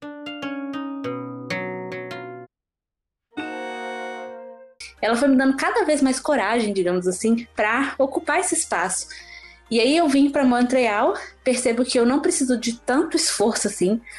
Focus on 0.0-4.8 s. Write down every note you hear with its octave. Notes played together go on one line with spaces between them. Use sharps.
D4
F5
C#4
D#4
B2
F#3
F#3
F4
A#3 D#4 F#4 C5 A5 E7